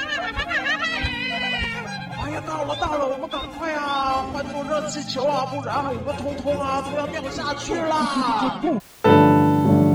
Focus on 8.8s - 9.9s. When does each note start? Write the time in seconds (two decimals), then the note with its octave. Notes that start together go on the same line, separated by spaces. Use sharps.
9.04 A1 G2 D3 F3 A4 B4
9.64 A1 G2 D3 F3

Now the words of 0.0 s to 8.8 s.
到了到了，我们赶快啊，换做热气球啊，不然我们通通啊都要掉下去了。